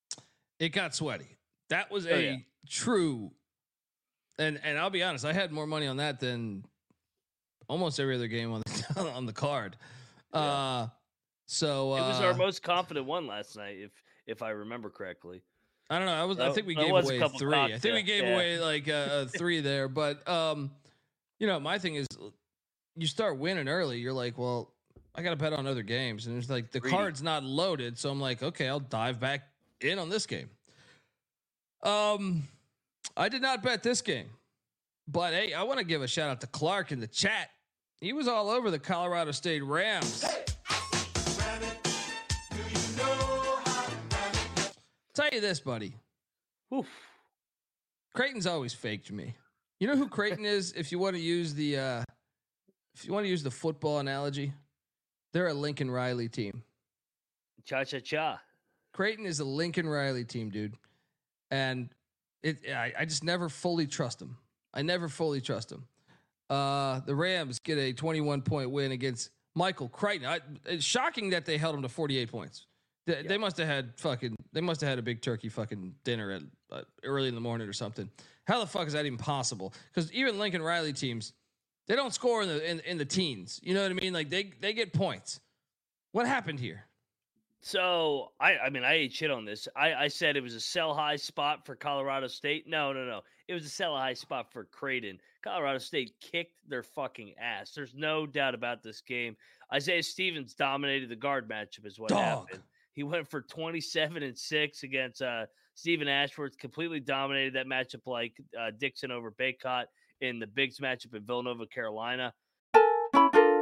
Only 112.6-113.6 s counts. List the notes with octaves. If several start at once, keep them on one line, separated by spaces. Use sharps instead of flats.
A4 A#4 G#5 A5
C#4 E4 B5
D4 F4 A4 A#4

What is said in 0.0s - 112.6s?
It got sweaty. That was Oh, a yeah. true. And and I'll be honest, I had more money on that than almost every other game on the on the card. Uh, so uh, It was our most confident one last night, if if I remember correctly. I don't know. I was. I think we gave away three. I think we gave yeah. away like uh, three there. But um, you know, my thing is, you start winning early. You're like, well, I got to bet on other games, and it's like the Greedy. card's not loaded. So I'm like, okay, I'll dive back in on this game. Um, I did not bet this game, but hey, I want to give a shout out to Clark in the chat. He was all over the Colorado State Rams. Tell you this, buddy. Oof. Creighton's always faked me. You know who Creighton is? If you want to use the uh if you want to use the football analogy, they're a Lincoln Riley team. Cha cha cha. Creighton is a Lincoln Riley team, dude, and it I, I just never fully trust them. I never fully trust them. Uh, the Rams get a 21 point win against Michael Crichton. I, it's shocking that they held him to 48 points. They, they must have had fucking. They must have had a big turkey fucking dinner at uh, early in the morning or something. How the fuck is that even possible? Because even Lincoln Riley teams, they don't score in the in, in the teens. You know what I mean? Like they they get points. What happened here? So I, I mean, I ate shit on this. I, I said it was a sell high spot for Colorado State. No, no, no. It was a sell high spot for Creighton. Colorado State kicked their fucking ass. There's no doubt about this game. Isaiah Stevens dominated the guard matchup, is what Dog. happened. He went for 27 and six against uh, Steven Ashworth. Completely dominated that matchup like uh, Dixon over Bacot in the Bigs matchup in Villanova, Carolina.